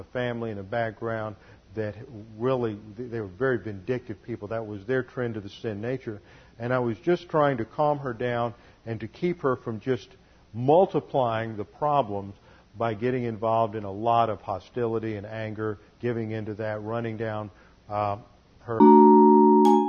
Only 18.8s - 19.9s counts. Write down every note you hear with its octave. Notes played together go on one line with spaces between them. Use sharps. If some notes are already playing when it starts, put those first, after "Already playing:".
Already playing: A3 D4 F#4 A#5
G#5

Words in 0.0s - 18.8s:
family and a background that really, they were very vindictive people. That was their trend of the sin nature. And I was just trying to calm her down and to keep her from just multiplying the problems by getting involved in a lot of hostility and anger, giving into that, running down uh, her